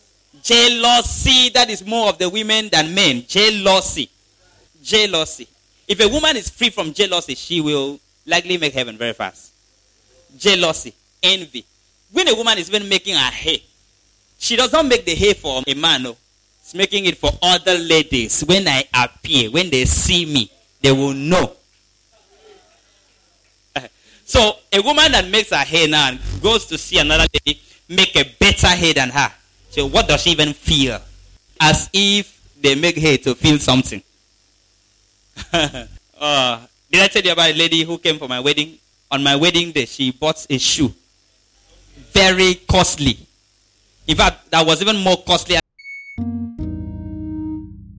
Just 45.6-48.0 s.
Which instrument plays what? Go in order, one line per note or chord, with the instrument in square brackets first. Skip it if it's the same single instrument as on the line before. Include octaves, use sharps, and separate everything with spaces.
[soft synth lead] C#7
[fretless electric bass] F#2 B3 [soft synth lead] A#3
[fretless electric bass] A1 E2 G2 [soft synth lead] D#4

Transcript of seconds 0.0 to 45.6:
Jealousy, that is more of the women than men. Jealousy. Jealousy. If a woman is free from jealousy, she will likely make heaven very fast. Jealousy, envy. When a woman is even making her hair, she does not make the hair for a man, no. She's making it for other ladies. When I appear, when they see me, they will know. So a woman that makes her hair now and goes to see another lady make a better hair than her. So what does she even feel? As if they make her to feel something. uh, did I tell you about a lady who came for my wedding? On my wedding day, she bought a shoe. Very costly. In fact, that was even more costlier